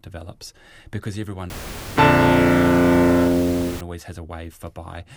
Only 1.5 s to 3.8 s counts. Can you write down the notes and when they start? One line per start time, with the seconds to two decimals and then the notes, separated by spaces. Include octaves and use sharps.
1.97 A#1 F2 D3 A5